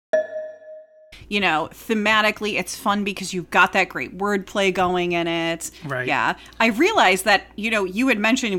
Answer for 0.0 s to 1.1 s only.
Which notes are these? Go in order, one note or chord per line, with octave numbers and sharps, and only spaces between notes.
D#5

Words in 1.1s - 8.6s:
You know, thematically, it's fun because you've got that great wordplay going in it. Right. Yeah. I realized that you know you had mentioned